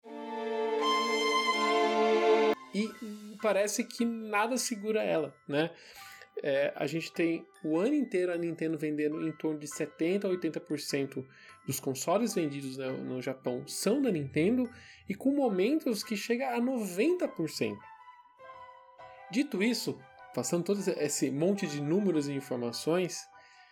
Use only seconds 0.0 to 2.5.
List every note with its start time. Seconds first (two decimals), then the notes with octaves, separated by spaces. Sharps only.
0.09 A#3 D4 A4
0.81 C6
1.54 A3 D4 F4 A4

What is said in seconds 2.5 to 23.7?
e parece que nada segura ela, né? É, a gente tem o ano inteiro a Nintendo vendendo em torno de 70 a 80% dos consoles vendidos no, no Japão são da Nintendo e com momentos que chega a 90%. Dito isso, passando todo esse monte de números e informações,